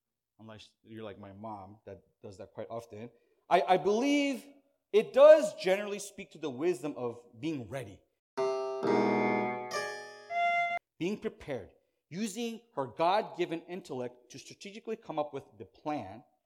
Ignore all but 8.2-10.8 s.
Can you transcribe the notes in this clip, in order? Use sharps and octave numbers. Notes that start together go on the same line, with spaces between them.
C3
C2 G#2 B2
G#4 D5 D#5
F5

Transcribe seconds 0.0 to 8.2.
unless you're like my mom that does that quite often, I, I believe it does generally speak to the wisdom of being ready,